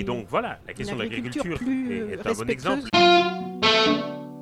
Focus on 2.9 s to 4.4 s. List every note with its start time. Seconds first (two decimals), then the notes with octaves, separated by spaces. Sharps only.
2.93 F#3 F4
3.17 F#4
3.41 B3
3.63 A3 B3
3.86 D4